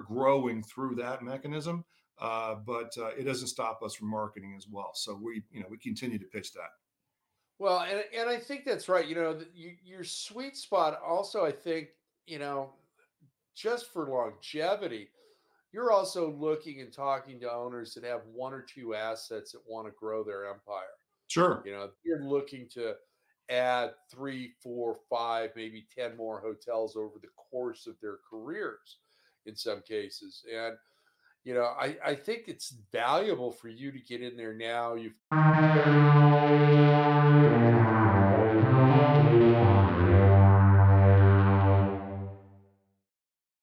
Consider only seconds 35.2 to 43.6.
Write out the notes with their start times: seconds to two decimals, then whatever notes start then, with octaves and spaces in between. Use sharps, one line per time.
35.31 D#3
35.53 D#3
35.75 D3
37.46 A#2
37.75 A2
38.04 G2
38.33 A2
38.61 C3
38.90 D3
39.19 A#2
39.40 A#2
39.62 G2
39.83 F2
40.05 G2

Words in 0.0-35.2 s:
growing through that mechanism, uh, but uh, it doesn't stop us from marketing as well. So we, you know, we continue to pitch that. Well, and and I think that's right. You know, you, your sweet spot also, I think, you know, just for longevity you're also looking and talking to owners that have one or two assets that want to grow their empire. Sure. You know, you're looking to add three, four, five, maybe 10 more hotels over the course of their careers in some cases. And, you know, I, I think it's valuable for you to get in there now. You've